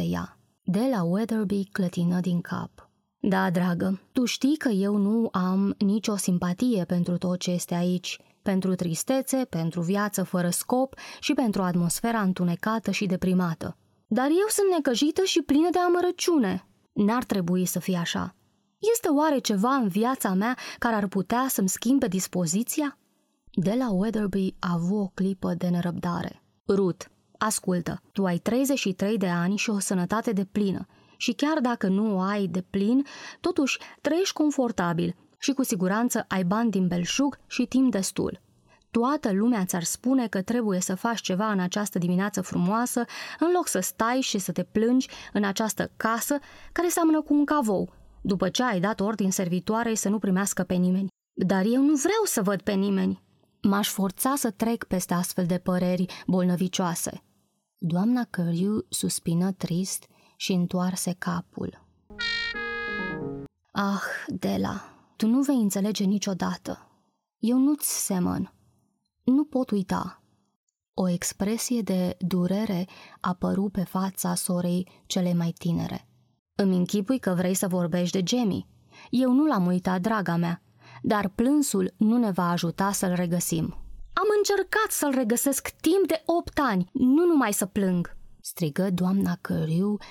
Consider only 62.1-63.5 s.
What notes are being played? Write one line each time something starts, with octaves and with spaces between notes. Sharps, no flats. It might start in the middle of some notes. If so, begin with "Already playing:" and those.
Already playing: G#3
A#4
A#3 G#4
G#3
F#3
D#3
C#3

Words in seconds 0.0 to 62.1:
ea. De la Weatherby clătină din cap. Da, dragă, tu știi că eu nu am nicio simpatie pentru tot ce este aici, pentru tristețe, pentru viață fără scop și pentru atmosfera întunecată și deprimată. Dar eu sunt necăjită și plină de amărăciune. N-ar trebui să fie așa. Este oare ceva în viața mea care ar putea să-mi schimbe dispoziția? De la Weatherby a avut o clipă de nerăbdare. Ruth, ascultă, tu ai 33 de ani și o sănătate de plină și chiar dacă nu o ai de plin, totuși trăiești confortabil și cu siguranță ai bani din belșug și timp destul. Toată lumea ți-ar spune că trebuie să faci ceva în această dimineață frumoasă, în loc să stai și să te plângi în această casă care seamănă cu un cavou, după ce ai dat ordin servitoarei să nu primească pe nimeni. Dar eu nu vreau să văd pe nimeni. M-aș forța să trec peste astfel de păreri bolnăvicioase. Doamna Căriu suspină trist și întoarse capul.